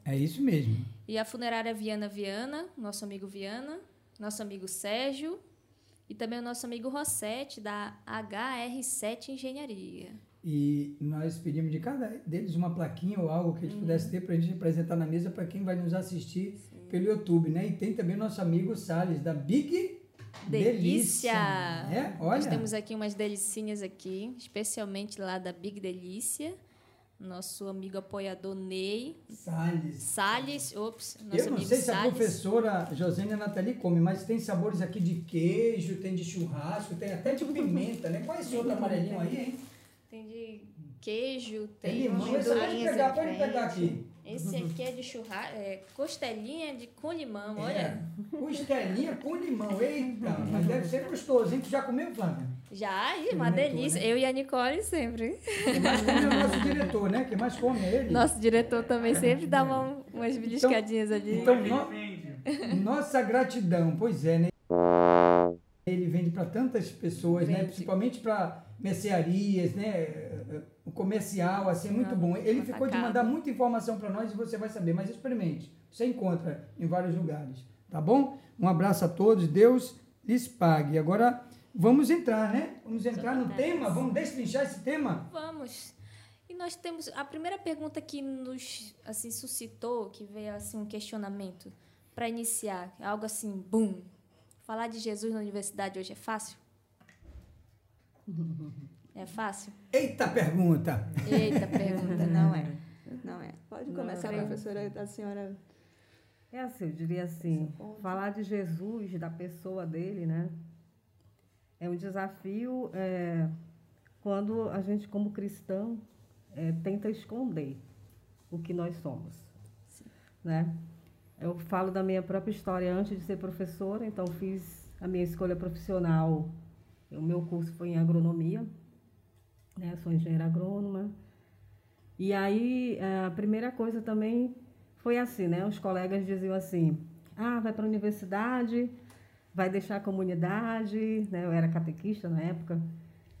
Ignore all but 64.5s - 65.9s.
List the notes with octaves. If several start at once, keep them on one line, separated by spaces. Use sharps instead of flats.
F2